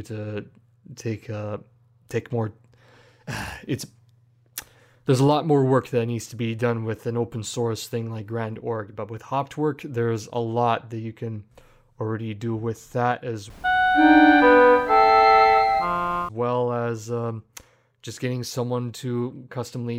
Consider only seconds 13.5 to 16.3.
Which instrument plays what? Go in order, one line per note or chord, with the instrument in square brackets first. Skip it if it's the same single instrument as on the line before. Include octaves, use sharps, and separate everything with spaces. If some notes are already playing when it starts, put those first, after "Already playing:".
[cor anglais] F#5
[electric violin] D4 G5 [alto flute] D#4
[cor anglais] B3 [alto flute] B4
[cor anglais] A4 [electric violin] E5 C7 [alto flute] G5
[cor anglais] F3